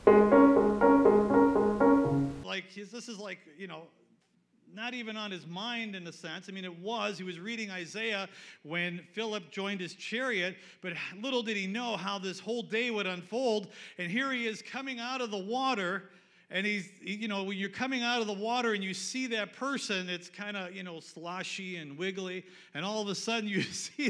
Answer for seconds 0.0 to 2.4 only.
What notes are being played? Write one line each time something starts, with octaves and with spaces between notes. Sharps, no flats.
G#3
C#4 A#4
G#3
C#4 A#4
G#3
C#4 A#4
G#3
C#4 A#4
C#3